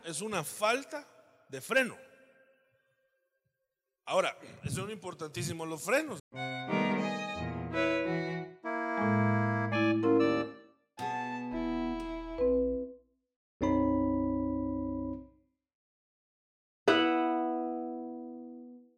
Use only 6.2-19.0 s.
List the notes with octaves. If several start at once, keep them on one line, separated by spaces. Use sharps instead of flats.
C3 F#5
D#3 G3 A3 B3 G4 A#4
D#5 G#5
E2 A#2
E4 B4 C#5
E3 F#4
A#3 E4
A2 G#3
A3 E4 D5 G#5
F#3 C#4 E4 F4 A#4
D#2 D5 E6
B2 B3 G#4 A5
D#1 E4
G#4
A#1 C4 B4
B1 F#2 C4 D#4 C#5 B5
B3 E4 E5 F#5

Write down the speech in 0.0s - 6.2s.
es una falta de freno. Ahora, son importantísimos los frenos,